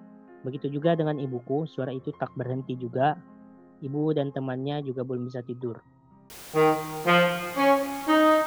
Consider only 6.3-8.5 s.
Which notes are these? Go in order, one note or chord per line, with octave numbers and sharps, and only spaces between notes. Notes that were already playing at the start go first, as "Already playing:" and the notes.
D#3
F3
C#4
D#4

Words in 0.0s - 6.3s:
Begitu juga dengan ibuku, suara itu tak berhenti juga. Ibu dan temannya juga belum bisa tidur.